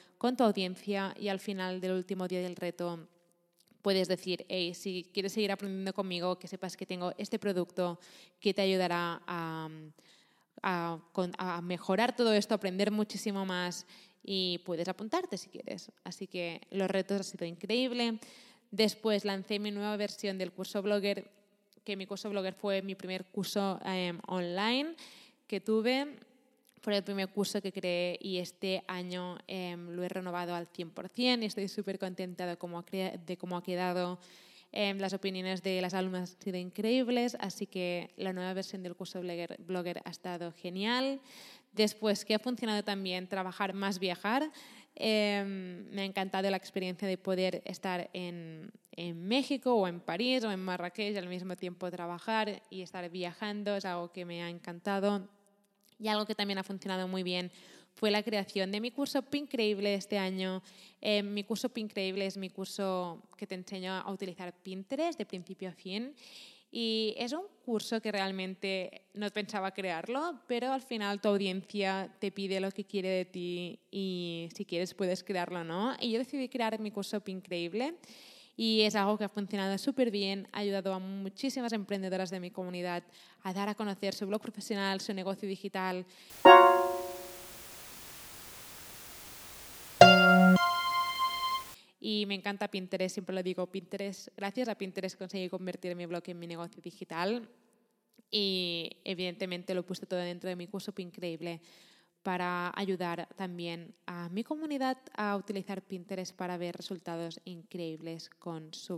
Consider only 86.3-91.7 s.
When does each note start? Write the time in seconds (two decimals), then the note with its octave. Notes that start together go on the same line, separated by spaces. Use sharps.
86.45 F4 F#4 C#5 A#5
90.01 F#3 F5
90.56 C6